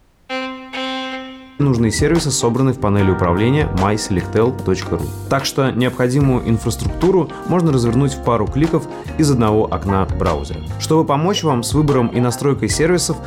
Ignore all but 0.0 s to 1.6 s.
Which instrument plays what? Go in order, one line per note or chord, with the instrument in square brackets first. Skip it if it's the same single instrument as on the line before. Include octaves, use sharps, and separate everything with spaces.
[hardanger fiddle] C4
C4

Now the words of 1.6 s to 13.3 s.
нужные сервисы собраны в панели управления myselectel.ru. Так что необходимую инфраструктуру можно развернуть в пару кликов из одного окна браузера. Чтобы помочь вам с выбором и настройкой сервисов,